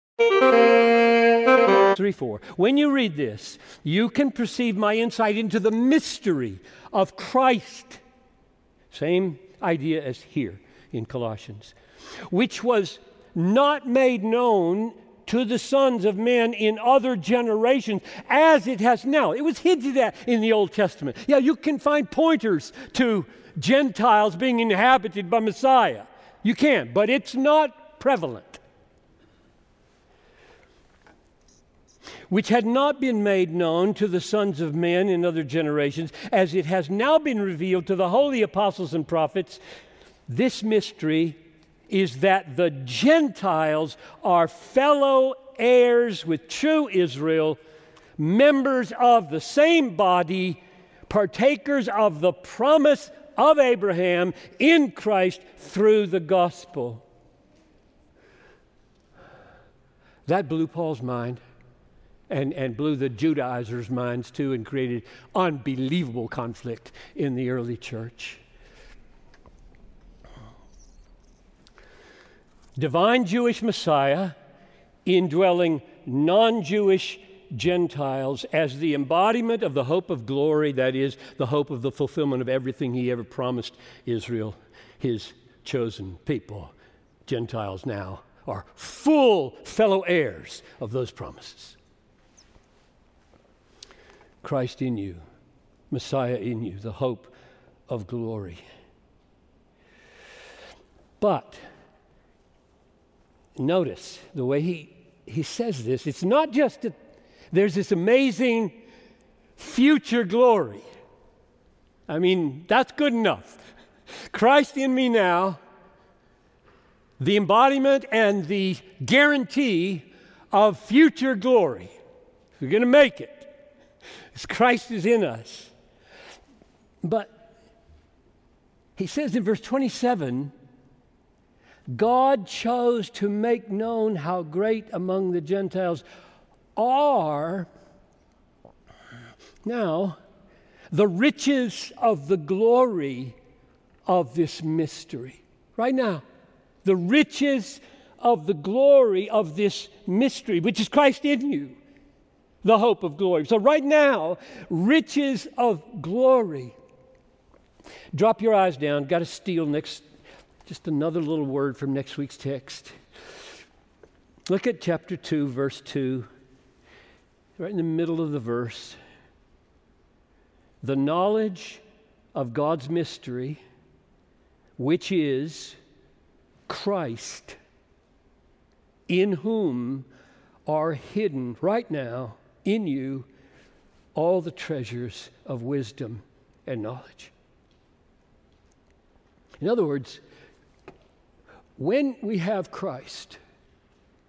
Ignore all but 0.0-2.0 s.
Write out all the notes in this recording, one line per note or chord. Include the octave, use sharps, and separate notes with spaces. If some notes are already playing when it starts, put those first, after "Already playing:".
A#4
G4
C4
A#3
C4
A#3
G3